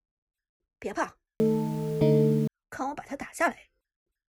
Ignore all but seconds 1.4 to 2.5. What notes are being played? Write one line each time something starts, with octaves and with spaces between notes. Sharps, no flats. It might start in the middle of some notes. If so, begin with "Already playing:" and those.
Already playing: D#3 A3 D#4 A4
D3 A3 D#4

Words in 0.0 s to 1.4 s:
：“别怕，